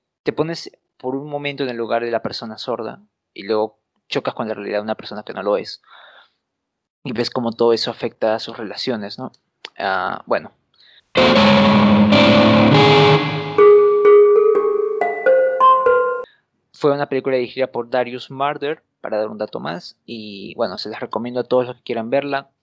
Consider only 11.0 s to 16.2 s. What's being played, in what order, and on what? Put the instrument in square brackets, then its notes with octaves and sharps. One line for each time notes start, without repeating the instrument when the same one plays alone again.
[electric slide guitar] A3 B3 F#4 C5
G2 G#3 C#5
A2 C4 D4
D3 D#3 G#4
[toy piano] G#4
G#4
A4
G4
F5
C5
C6
B4